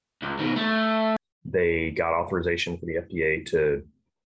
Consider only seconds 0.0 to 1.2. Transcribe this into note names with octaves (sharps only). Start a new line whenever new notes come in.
C#2
B2 D#3
A3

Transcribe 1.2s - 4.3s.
they got authorization for the FDA to